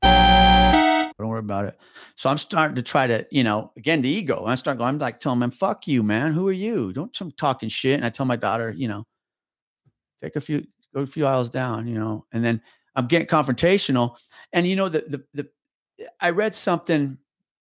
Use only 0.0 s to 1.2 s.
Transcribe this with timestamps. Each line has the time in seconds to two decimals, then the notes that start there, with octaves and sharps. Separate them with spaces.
0.03 A#1 F#3 G5
0.73 D#4 E5 F#5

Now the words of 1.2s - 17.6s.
Don't worry about it. So I'm starting to try to, you know, again, the ego. I start going, I'm like telling him, fuck you, man. Who are you? Don't come talking shit. And I tell my daughter, you know, take a few, go a few aisles down, you know, and then I'm getting confrontational. And you know, the the the I read something